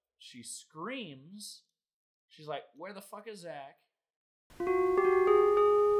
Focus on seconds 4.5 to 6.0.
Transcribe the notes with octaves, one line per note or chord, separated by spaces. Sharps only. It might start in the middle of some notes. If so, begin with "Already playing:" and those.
F4
F#4
G4
F#4
G4
G#4
G#4